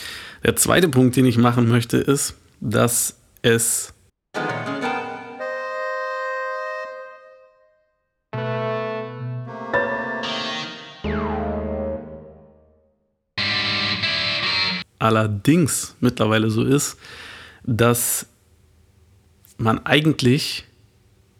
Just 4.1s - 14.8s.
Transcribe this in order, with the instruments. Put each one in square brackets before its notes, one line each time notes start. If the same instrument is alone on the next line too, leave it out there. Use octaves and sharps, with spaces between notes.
[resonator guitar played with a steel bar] D3 D#3 F3 G#3 A3 B3
A#2 D#3 C#5
G#3 C#4
F#2 B3 A#4 G5 A5
[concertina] C5 D#5
[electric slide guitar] B2 B4 [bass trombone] A3
[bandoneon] C3 A3 A#3
[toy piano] B4 C#5 B5 [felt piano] A6
[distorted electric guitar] D#3
[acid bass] D#2 [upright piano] G#3 A3
[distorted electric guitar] G#2 G3
E4 D5
F#3 A#4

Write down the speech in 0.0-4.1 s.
Der zweite Punkt, den ich machen möchte, ist, dass es